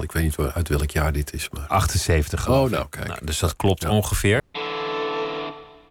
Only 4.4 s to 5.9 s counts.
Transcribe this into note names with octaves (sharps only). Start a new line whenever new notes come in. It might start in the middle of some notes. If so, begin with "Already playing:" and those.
D3 E3 A4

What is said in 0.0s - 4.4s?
Ik weet niet uit welk jaar dit is. Maar 78 geloof Oh, nou, kijk. dus dat klopt ongeveer.